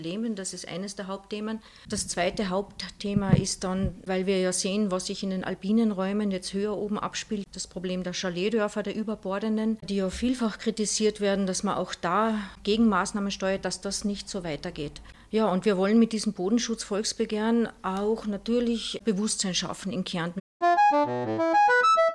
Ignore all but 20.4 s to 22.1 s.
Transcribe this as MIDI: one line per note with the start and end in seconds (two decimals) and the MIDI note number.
20.62 20.74 65
20.77 20.90 80
20.92 21.03 62
21.05 21.24 47
21.25 21.37 45
21.38 21.52 64
21.54 21.67 80
21.68 21.80 71
21.83 21.94 88
21.97 22.08 76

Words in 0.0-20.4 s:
leben. Das ist eines der Hauptthemen. Das zweite Hauptthema ist dann, weil wir ja sehen, was sich in den alpinen Räumen jetzt höher oben abspielt, das Problem der Chaletdörfer, der Überbordenden, die ja vielfach kritisiert werden, dass man auch da Gegenmaßnahmen steuert, dass das nicht so weitergeht. Ja, und wir wollen mit diesem Bodenschutz-Volksbegehren auch natürlich Bewusstsein schaffen in Kärnten.